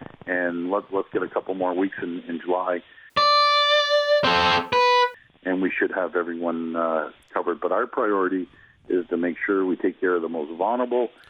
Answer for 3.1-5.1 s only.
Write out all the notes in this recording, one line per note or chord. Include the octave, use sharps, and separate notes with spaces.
D5
C4 A4
B4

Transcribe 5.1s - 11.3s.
and we should have everyone uh, covered. But our priority is to make sure we take care of the most vulnerable.